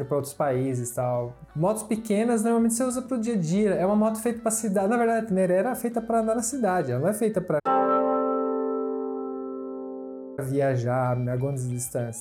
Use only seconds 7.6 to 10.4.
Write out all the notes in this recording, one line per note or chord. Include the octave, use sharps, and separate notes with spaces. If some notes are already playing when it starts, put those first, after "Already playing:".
G3 C4 A4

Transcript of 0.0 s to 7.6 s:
para outros países e tal. Motos pequenas normalmente você usa pro dia a dia. É uma moto feita para cidade. Na verdade, a Teneré era feita para andar na cidade, ela não é feita para